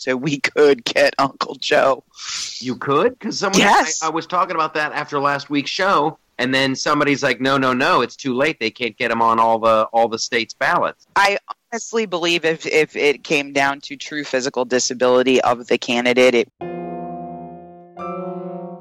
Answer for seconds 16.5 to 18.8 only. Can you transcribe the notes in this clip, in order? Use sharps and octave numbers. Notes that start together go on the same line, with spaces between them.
E2 F3 F4
F3 F#3 F5 D6 E6